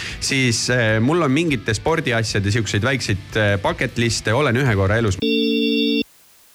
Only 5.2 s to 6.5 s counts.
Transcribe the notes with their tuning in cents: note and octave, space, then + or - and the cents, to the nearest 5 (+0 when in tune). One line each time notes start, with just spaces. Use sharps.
A#3 -35 D4 -40 A4 +20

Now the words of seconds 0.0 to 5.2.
siis äh, mul on mingite spordiasjade siukseid väikseid äh, bucket list'e, olen ühe korra elus